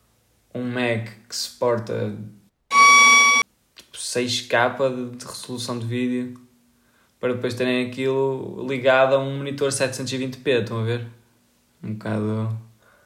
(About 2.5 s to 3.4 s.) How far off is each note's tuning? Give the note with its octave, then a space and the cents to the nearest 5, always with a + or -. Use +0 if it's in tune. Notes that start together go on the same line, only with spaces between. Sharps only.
C#6 +35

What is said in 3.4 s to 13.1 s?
tipo, 6K de, de resolução de vídeo para depois terem aquilo ligado a um monitor 720p, estão a ver? Um bocado.